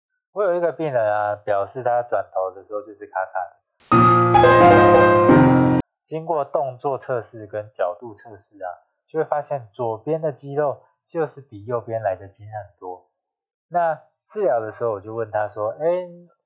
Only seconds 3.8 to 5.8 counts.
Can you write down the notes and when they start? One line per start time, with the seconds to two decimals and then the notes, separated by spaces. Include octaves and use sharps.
3.92 A#2 F3 D#6
4.34 G#5
4.43 C5
4.52 D#5
4.60 G#2 F3 F5
4.71 C5
4.77 D#5
4.94 C5
5.28 F2 C3 D#3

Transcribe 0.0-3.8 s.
我有一个病人啊，表示他转头的时候就是卡卡的。